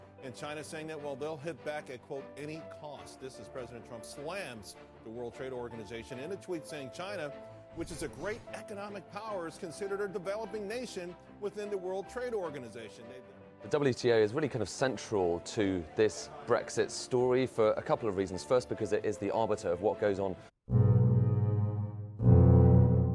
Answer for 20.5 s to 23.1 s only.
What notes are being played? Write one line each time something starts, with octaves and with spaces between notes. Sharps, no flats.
B1 G#2
G#2
B1 F2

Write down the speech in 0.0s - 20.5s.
and China saying that well they'll hit back at quote any cost. This is President Trump slams the World Trade Organization in a tweet saying China, which is a great economic power, is considered a developing nation within the World Trade Organization. They, The WTO is really kind of central to this Brexit story for a couple of reasons. First, because it is the arbiter of what goes on